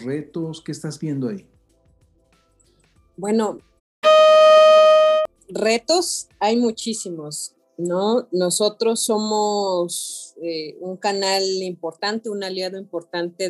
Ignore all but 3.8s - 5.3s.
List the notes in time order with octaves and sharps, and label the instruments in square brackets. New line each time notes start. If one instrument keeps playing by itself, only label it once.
[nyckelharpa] D#5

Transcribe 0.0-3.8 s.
retos, ¿qué estás viendo ahí? Bueno,